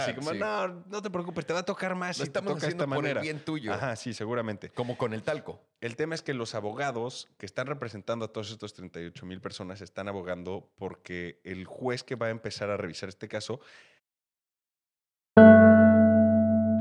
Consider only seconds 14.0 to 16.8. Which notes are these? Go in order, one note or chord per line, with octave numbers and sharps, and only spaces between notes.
G2 A3 A4 E5 F#6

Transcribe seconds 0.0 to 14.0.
Así como, no, no te preocupes, te va a tocar más Lo si te estamos de haciendo esta por el manera. bien tuyo. Ajá, sí, seguramente. Como con el talco. El tema es que los abogados que están representando a todos estos 38 mil personas están abogando porque el juez que va a empezar a revisar este caso